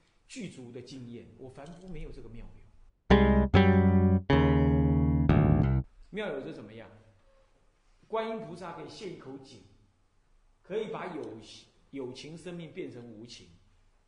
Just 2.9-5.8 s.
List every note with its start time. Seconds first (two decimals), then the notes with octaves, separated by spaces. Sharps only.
3.10 C2 G3 G#3
3.54 F#2 F#3 G3
4.30 D#2 C#3
5.29 D#1 G#1 D2
5.63 C2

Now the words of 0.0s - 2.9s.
具足的经验，我凡夫没有这个妙有。